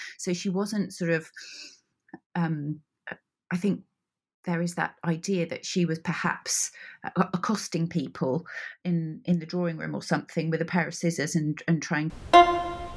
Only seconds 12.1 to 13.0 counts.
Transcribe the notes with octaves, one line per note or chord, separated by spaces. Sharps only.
F4